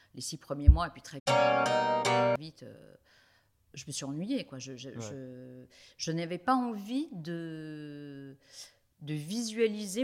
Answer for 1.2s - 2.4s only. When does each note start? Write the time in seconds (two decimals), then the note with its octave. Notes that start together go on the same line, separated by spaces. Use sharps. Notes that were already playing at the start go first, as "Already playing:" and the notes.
1.27 B2 G3 A#3 C#4
1.66 D#4
2.05 B2 G3 A#3 B3